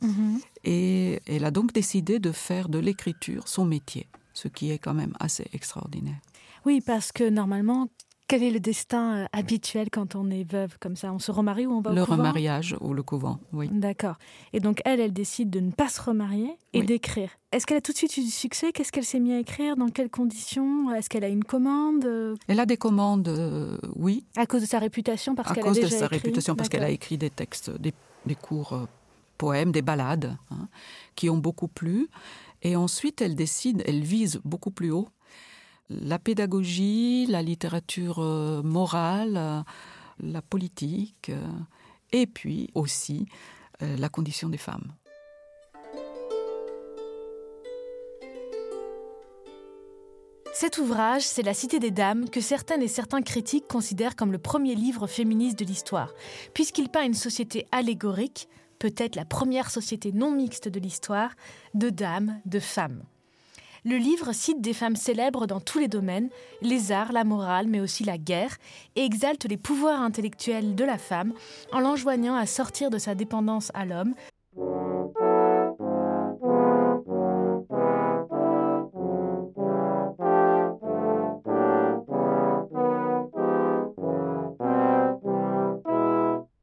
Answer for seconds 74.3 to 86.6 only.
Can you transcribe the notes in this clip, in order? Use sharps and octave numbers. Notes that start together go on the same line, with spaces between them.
F#2 D3 F#3
F#3 B3 E4 A4
G#2 F3 G#3 C4
C3 F3 G#3 B3
F#2 D#3 F#3 A#3
C3 E3 G#3 B3
D3 G3 B3 E4
F2 C#3 F#3
C#3 E3 G3
F3 A3 D4 G4
G2 D3 F3 A3
A2 F#3 A#3 D4 G4
C#3 E3 G3 B3
D#3 F#3 B3
F3 G#3 B3 D#4 G4
F#2 C#3 E3
B2 G3 C4
C3 E3 G3
B2 G#3 B3 E4